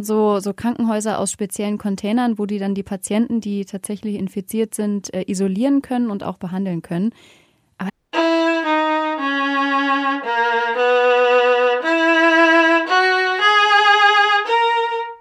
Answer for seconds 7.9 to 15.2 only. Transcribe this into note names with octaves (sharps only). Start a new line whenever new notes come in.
E4
D#4
C#4
A#3
B3
E4
F#4
G#4
A#4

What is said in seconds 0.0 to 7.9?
so, so Krankenhäuser aus speziellen Containern, wo die dann die Patienten, die tatsächlich infiziert sind, äh, isolieren können und auch behandeln können. Aber